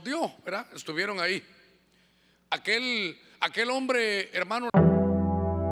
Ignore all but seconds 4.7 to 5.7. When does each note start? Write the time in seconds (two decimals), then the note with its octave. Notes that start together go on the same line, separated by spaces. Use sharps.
4.74 F2 E3 G3